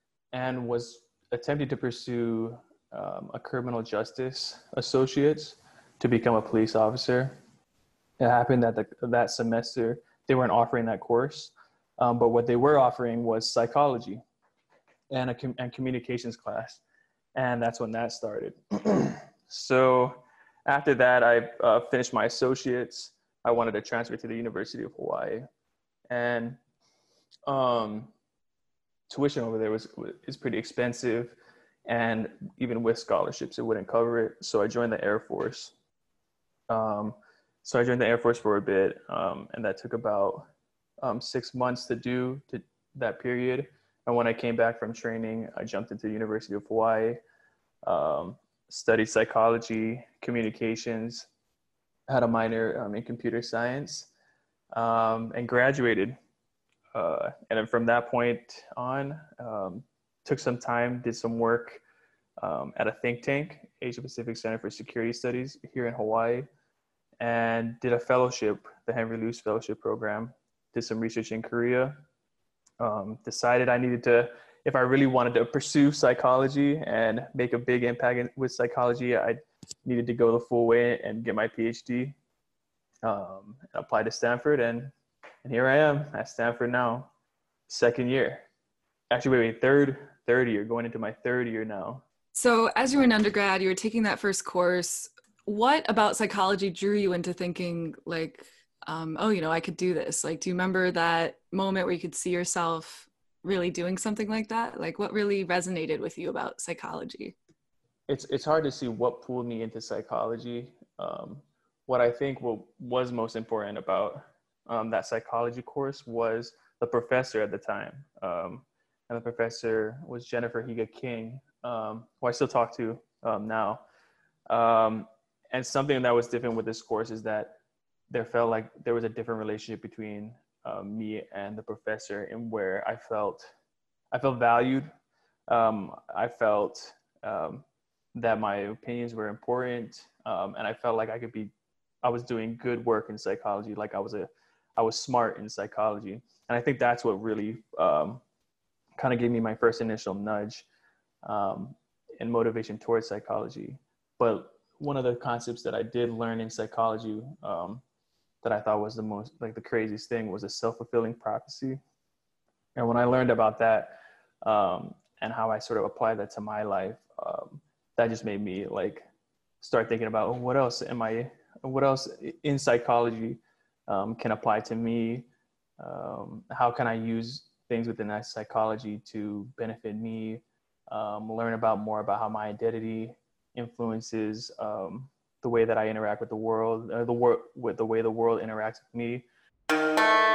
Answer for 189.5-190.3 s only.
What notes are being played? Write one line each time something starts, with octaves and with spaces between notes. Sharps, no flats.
D#3
A3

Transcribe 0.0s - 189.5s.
and was attempting to pursue um, a criminal justice associates to become a police officer. It happened that the, that semester they weren't offering that course, um, but what they were offering was psychology and a com- and communications class, and that's when that started. so after that, I uh, finished my associates. I wanted to transfer to the University of Hawaii, and um, tuition over there was is pretty expensive. And even with scholarships it wouldn't cover it. So i joined the air force. Um, so i joined the air force for a bit um, and that took about um, six months to do to that period. And when i came back from training i jumped into the university of hawaii um, studied psychology communications had a minor um, in computer science um, and graduated uh, and then from that point on took some time, did some work um, at a think tank, Asia Pacific Center for Security Studies here in Hawaii, and did a fellowship, the Henry Luce Fellowship Program. Did some research in Korea. Um, decided I needed to, if I really wanted to pursue psychology and make a big impact with psychology, I needed to go the full way and get my PhD. Um, apply to Stanford, and and here I am at Stanford now, second year. Actually, wait, wait, third third year, going into my third year now. So, as you were an undergrad, you were taking that first course. What about psychology drew you into thinking, like, um, oh, you know, I could do this? Like, do you remember that moment where you could see yourself really doing something like that? Like, what really resonated with you about psychology? It's it's hard to see what pulled me into psychology. Um, what I think what was most important about um, that psychology course was the professor at the time. Um, and the professor was Jennifer Higa King, um, who I still talk to um, now. Um, and something that was different with this course is that there felt like there was a different relationship between um, me and the professor, and where I felt I felt valued. I felt that my opinions were important, and I felt like I could be I was doing good work in psychology, like I was a I was smart in psychology, and I think that's what really um, kind of gave me my first initial nudge um, and motivation towards psychology. But one of the concepts that I did learn in psychology um, that I thought was the most like the craziest thing was a self-fulfilling prophecy. And when I learned about that um, and how I sort of applied that to my life, um, that just made me like start thinking about oh, what else am I, what else in psychology um, can apply to me? Um, how can I use things within that psychology to benefit me, um, learn about more about how my identity influences um, the way that I interact with the world, or the world with the way the world interacts with me.